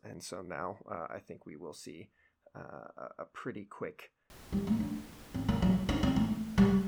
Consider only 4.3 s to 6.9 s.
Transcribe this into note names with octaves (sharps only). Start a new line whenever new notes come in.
G3
A3
D4
C4
A#3
F#3
D4
C4
A3
G3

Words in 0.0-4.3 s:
And so now uh, I think we will see uh, a pretty quick